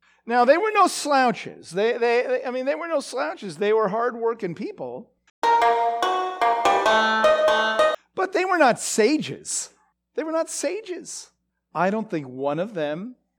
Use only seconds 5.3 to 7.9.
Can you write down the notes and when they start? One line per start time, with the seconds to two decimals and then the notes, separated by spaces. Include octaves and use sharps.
5.43 A#4
5.62 A#3
6.02 F#4
6.41 A#3
6.65 G3
6.86 A3
7.24 D#5
7.48 A3
7.79 D#5